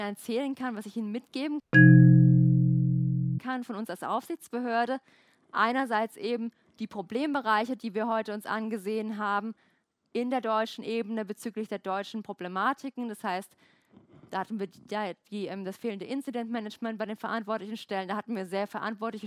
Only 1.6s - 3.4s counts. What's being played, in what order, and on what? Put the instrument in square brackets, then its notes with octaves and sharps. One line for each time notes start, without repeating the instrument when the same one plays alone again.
[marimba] C3 F3 D#4 G#6